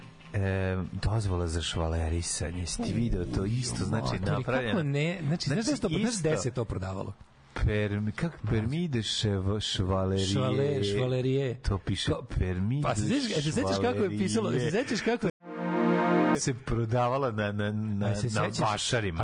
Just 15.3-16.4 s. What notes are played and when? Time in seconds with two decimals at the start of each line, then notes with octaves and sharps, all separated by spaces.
15.40 F3 A#3 D#4
16.01 C3 G3 D#4